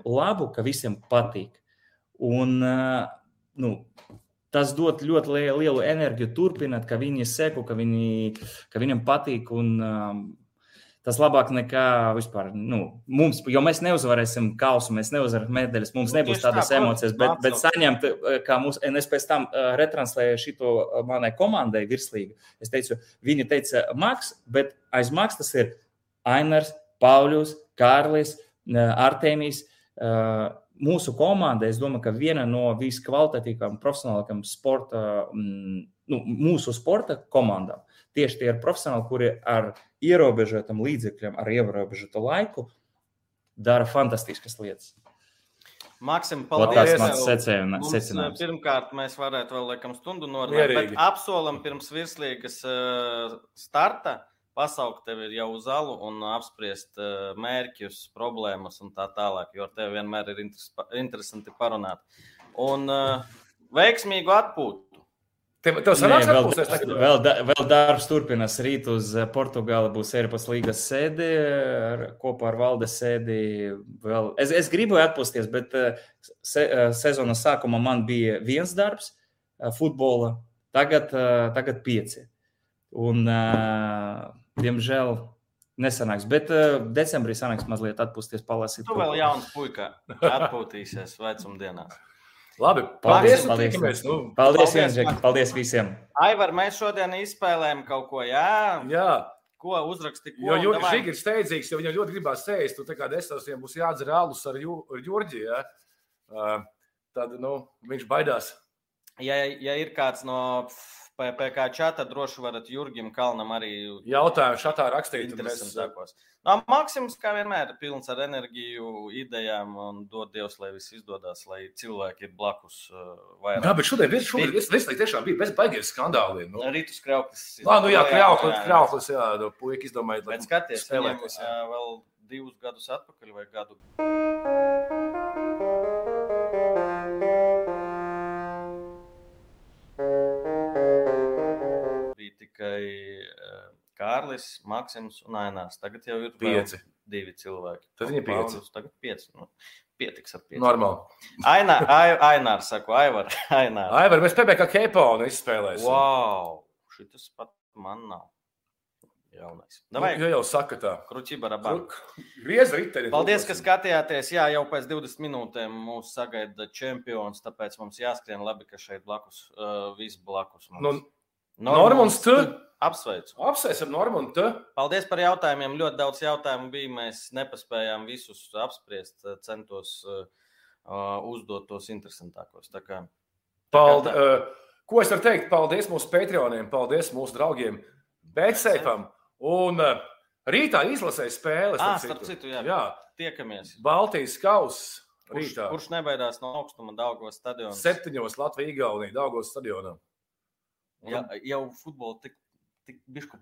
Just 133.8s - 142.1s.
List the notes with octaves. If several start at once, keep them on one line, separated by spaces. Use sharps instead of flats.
D#4
C#4
D#4
F4
D#4
G3
G#3
A#3
G#3
G3
F3
G3
F3
C#3
D#3
C#3
C3
D#3
C#3
C3